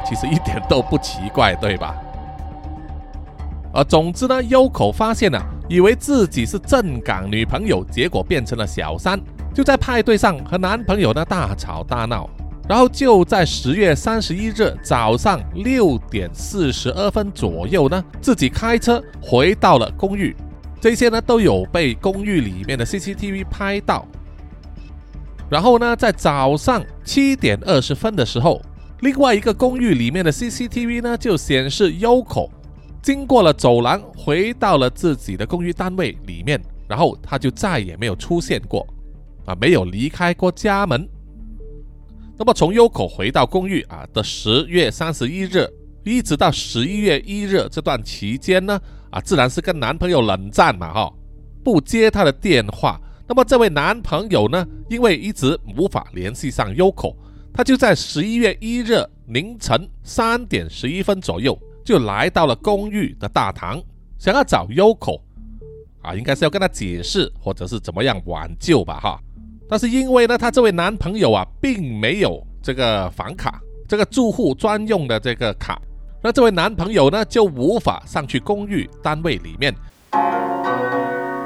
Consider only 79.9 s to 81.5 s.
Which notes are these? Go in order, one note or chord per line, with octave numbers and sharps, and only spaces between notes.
C#3 F3 F#3 G#3
A#4
B2 B3 F#4 A#5
C#3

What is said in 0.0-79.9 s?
其实一点都不奇怪，对吧？而总之呢，优口发现了，以为自己是正港女朋友，结果变成了小三。就在派对上和男朋友呢大吵大闹，然后就在十月三十一日早上六点四十二分左右呢，自己开车回到了公寓，这些呢都有被公寓里面的 CCTV 拍到。然后呢，在早上七点二十分的时候，另外一个公寓里面的 CCTV 呢就显示优口 经过了走廊，回到了自己的公寓单位里面，然后他就再也没有出现过。啊，没有离开过家门。那么从优口回到公寓啊的十月三十一日，一直到十一月一日这段期间呢，啊，自然是跟男朋友冷战嘛，哈，不接他的电话。那么这位男朋友呢，因为一直无法联系上优口，他就在十一月一日凌晨三点十一分左右，就来到了公寓的大堂，想要找优口，啊，应该是要跟他解释，或者是怎么样挽救吧，哈。但是因为呢，她这位男朋友啊，并没有这个房卡，这个住户专用的这个卡，那这位男朋友呢，就无法上去公寓单位里面。